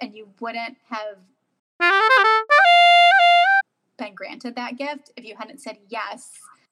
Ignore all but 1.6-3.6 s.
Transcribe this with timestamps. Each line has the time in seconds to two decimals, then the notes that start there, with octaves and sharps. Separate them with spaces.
1.81 F4
1.90 G4
2.00 A4
2.10 C5
2.18 G4
2.24 A4
2.50 D5
2.59 G5
2.65 F5
3.12 G5
3.19 F5
3.46 G5